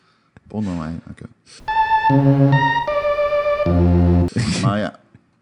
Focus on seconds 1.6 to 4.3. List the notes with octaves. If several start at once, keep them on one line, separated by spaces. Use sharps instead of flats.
A5
C#3
A#5
D5
F2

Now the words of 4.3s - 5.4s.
maar ja,